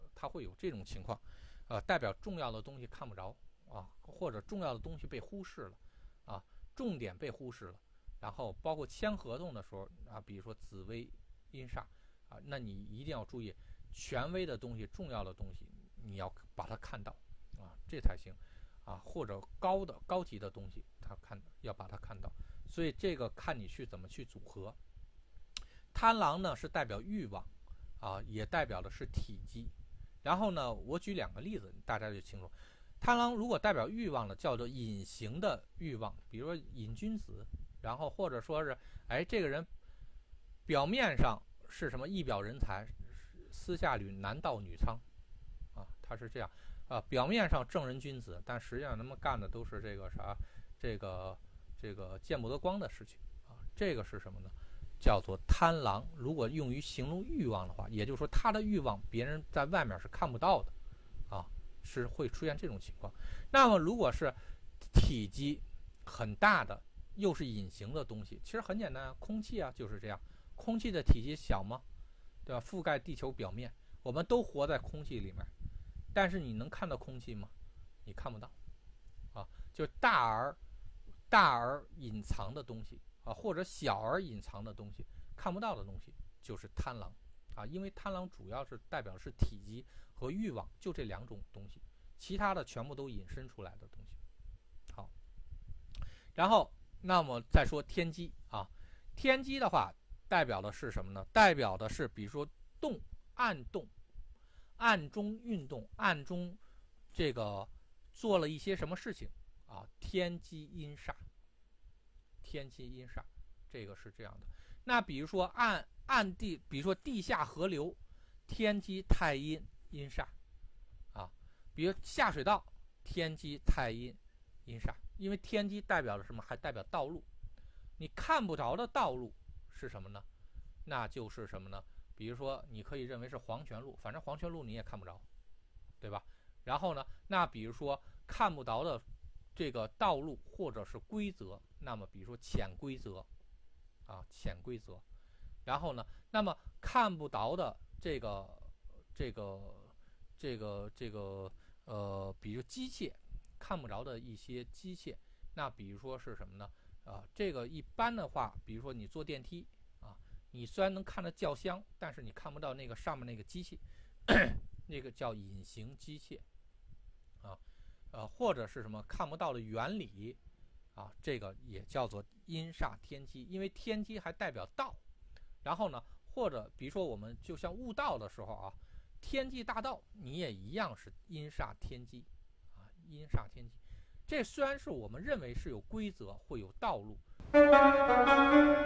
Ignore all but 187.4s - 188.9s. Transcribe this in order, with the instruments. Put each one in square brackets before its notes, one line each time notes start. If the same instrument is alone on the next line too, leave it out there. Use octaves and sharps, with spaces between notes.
[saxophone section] D4
C#4
B3
C#4
D4